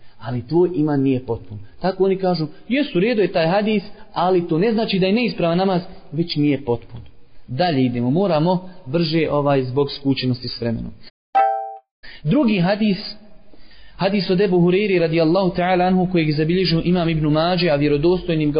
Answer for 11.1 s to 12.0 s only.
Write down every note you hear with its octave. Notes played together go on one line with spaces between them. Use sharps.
A4 E5 G5